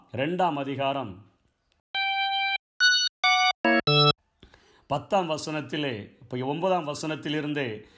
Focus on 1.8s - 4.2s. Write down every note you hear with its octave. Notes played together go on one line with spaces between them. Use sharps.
G5
F#6
F#5 D6
A#3 E4 C#5
D3 E6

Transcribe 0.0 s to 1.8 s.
ரெண்டாம் அதிகாரம்